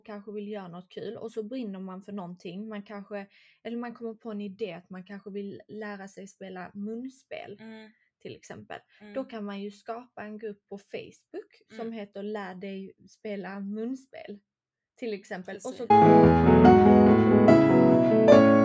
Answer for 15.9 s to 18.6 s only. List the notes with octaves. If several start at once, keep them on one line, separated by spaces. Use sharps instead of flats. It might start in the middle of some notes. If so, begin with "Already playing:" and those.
Already playing: A2 G#4 G#5
E3 G#3 B3
E2
B2 F#3 A3
G#2 F#4 F#5
G#3 B3
A2
G#3 B3
C#3 E4 E5
F#3 B3
B2
A3
D5
A2 C#4 C#5